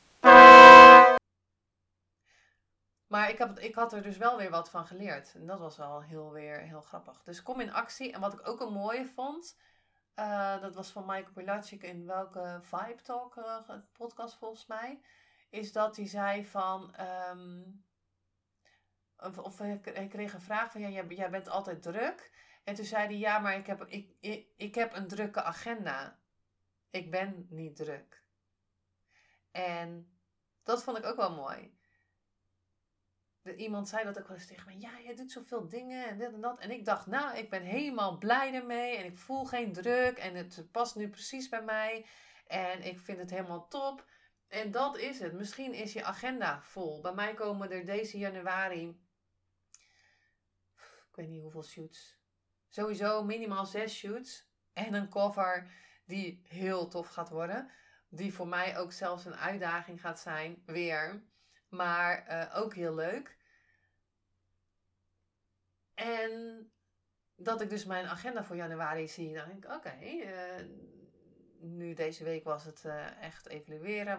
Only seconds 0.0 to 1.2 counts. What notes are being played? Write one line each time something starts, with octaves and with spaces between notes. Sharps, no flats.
B3 E4 C5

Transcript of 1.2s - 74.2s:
Maar ik, heb, ik had er dus wel weer wat van geleerd. En dat was wel heel, weer heel grappig. Dus kom in actie. En wat ik ook een mooie vond, uh, dat was van Michael Pilacic in welke Vibe Talk uh, podcast volgens mij, is dat hij zei van, um, of, ik kreeg een vraag van, ja, jij, jij, bent altijd druk. En toen zei hij, ja, maar ik heb, ik, ik heb een drukke agenda. Ik ben niet druk. En dat vond ik ook wel mooi iemand zei dat ook wel eens tegen me. Ja, je doet zoveel dingen en dit en dat. En ik dacht, nou, ik ben helemaal blij ermee. En ik voel geen druk. En het past nu precies bij mij. En ik vind het helemaal top. En dat is het. Misschien is je agenda vol. Bij mij komen er deze januari. Ik weet niet hoeveel shoots. Sowieso minimaal zes shoots. En een cover die heel tof gaat worden. Die voor mij ook zelfs een uitdaging gaat zijn. Weer. Maar uh, ook heel leuk. En dat ik dus mijn agenda voor januari zie. Dan denk ik, oké, eh, nu deze week was het uh, echt evalueren.